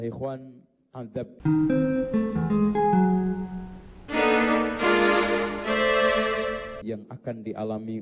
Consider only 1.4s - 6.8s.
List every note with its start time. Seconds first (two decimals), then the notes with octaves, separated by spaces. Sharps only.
1.45 D#3
1.70 C4
2.14 A3
2.35 E2
2.50 G#3
2.75 G#4
2.93 F#3
4.12 A#3 B3 D4 D#4 A4
4.79 G#3 D4 F4 A#4
5.66 A3 C5 D5 E5